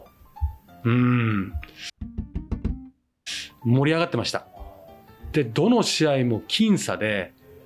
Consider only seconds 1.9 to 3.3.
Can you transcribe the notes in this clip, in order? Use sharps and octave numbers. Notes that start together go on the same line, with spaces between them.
A#3
D4
D#4
D4
D4
C4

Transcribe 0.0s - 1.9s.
うん。